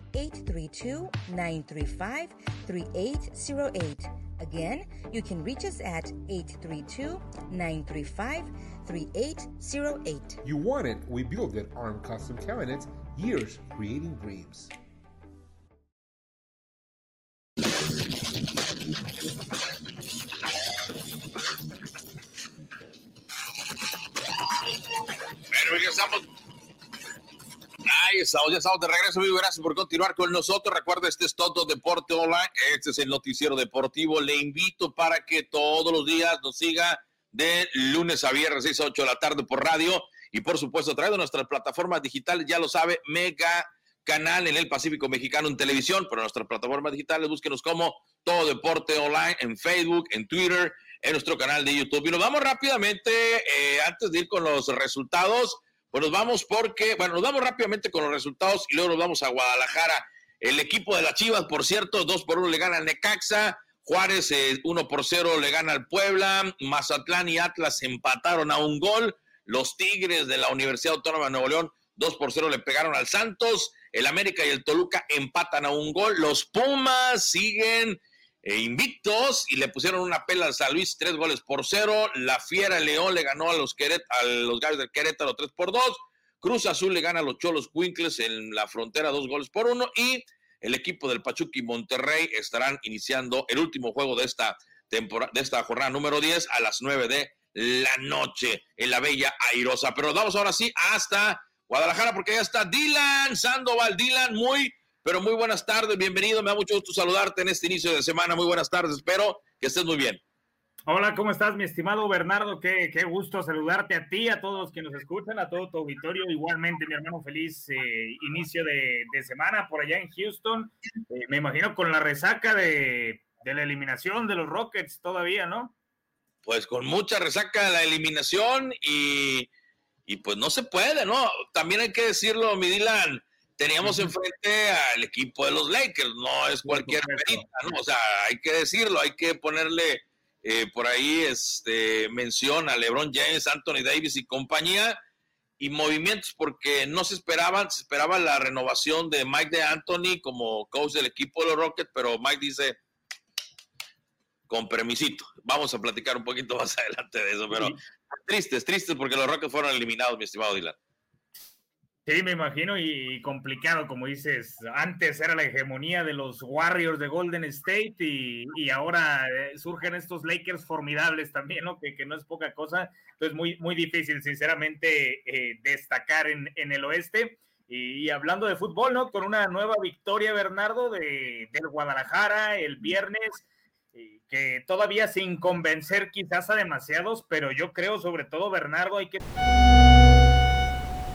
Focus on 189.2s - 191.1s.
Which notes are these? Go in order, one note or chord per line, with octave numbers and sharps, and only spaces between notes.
C2 B3 F#5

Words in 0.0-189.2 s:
832 935 3808. Again, you can reach us at 832 935 3808. You want it, we build it. RM Custom Cabinets, years creating dreams. Estamos. Ahí estamos, ya estamos de regreso, amigo. Gracias por continuar con nosotros. Recuerda, este es Toto Deporte Online. Este es el noticiero deportivo. Le invito para que todos los días nos siga de lunes a viernes, 6 a 8 de la tarde por radio. Y por supuesto, a de nuestras plataformas digitales, ya lo sabe, Mega Canal en el Pacífico Mexicano en televisión, pero nuestras plataformas digitales, búsquenos como Todo Deporte Online en Facebook, en Twitter, en nuestro canal de YouTube. Y nos vamos rápidamente, eh, antes de ir con los resultados, pues nos vamos porque, bueno, nos vamos rápidamente con los resultados y luego nos vamos a Guadalajara. El equipo de las Chivas, por cierto, dos por uno le gana al Necaxa. Juárez 1 por 0 le gana al Puebla, Mazatlán y Atlas empataron a un gol, los Tigres de la Universidad Autónoma de Nuevo León 2 por 0 le pegaron al Santos, el América y el Toluca empatan a un gol, los Pumas siguen eh, invictos y le pusieron una pela al San Luis, tres goles por cero. La Fiera León le ganó a los, Queret a los Gallos del Querétaro tres por dos. Cruz Azul le gana a los Cholos Quinkles en la frontera dos goles por uno. Y el equipo del Pachuca y Monterrey estarán iniciando el último juego de esta temporada, de esta jornada número 10 a las 9 de la noche en la Bella Airosa. Pero vamos ahora sí hasta Guadalajara porque ya está Dylan Sandoval. Dylan, muy pero muy buenas tardes, bienvenido, me da mucho gusto saludarte en este inicio de semana, muy buenas tardes, espero que estés muy bien. Hola, ¿cómo estás, mi estimado Bernardo? Qué, qué gusto saludarte a ti, a todos los que nos escuchan, a todo tu auditorio. Igualmente, mi hermano, feliz eh, inicio de, semana por allá en Houston. Eh, me imagino con la resaca de, de, la eliminación de los Rockets todavía, ¿no? Pues con mucha resaca de la eliminación y, y pues no se puede, ¿no? También hay que decirlo, mi Dylan teníamos enfrente al equipo de los Lakers, no es cualquier perita, ¿no? O sea, hay que decirlo, hay que ponerle eh, por ahí este, mención a LeBron James, Anthony Davis y compañía, y movimientos porque no se esperaban, se esperaba la renovación de Mike de Anthony como coach del equipo de los Rockets, pero Mike dice, con permisito, vamos a platicar un poquito más adelante de eso, pero tristes, tristes porque los Rockets fueron eliminados, mi estimado Dylan. Sí, me imagino, y complicado, como dices, antes era la hegemonía de los Warriors de Golden State y, ahora eh, surgen estos Lakers formidables también, ¿no? Que, no es poca cosa, entonces muy, muy difícil, sinceramente, eh, destacar en, el oeste. Y, hablando de fútbol, ¿no? Con una nueva victoria, Bernardo, de, del Guadalajara el viernes que todavía sin convencer quizás a demasiados, pero yo creo sobre todo, Bernardo, hay que